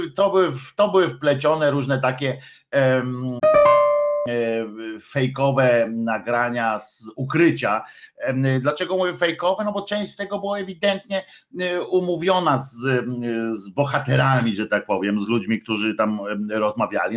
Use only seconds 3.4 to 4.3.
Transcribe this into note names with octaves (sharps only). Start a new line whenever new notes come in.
D#5
D5
C6